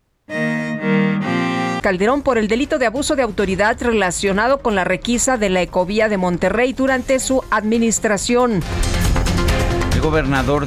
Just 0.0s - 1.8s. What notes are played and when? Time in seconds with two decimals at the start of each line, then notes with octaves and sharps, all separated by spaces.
0.30 D#3 A#3 D#5
0.77 D#3 G3 A#3
1.23 A#2 F3 C4 G4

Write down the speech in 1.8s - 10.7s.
Calderón, por el delito de abuso de autoridad relacionado con la requisa de la ecovía de Monterrey durante su administración. El gobernador